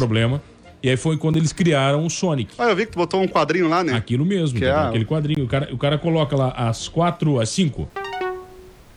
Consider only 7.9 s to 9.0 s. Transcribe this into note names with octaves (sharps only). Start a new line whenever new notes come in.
G4
A#5
F#5
F#4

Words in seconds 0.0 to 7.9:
problema. E aí foi quando eles criaram o Sonic. Ah, eu vi que tu botou um quadrinho lá, né? Aquilo mesmo, Que entendeu? é a- aquele quadrinho. O cara, o cara coloca lá as quatro, as cinco.